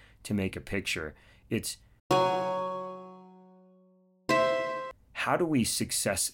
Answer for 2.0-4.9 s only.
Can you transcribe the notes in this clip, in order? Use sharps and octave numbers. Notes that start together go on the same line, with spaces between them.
F#3 G#5
C5 E5